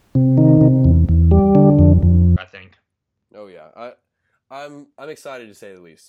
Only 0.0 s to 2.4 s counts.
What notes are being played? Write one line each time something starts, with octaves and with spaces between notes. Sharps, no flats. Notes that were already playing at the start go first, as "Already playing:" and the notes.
C3
D#3
C3
E2
E2
G3
D3
F2
F2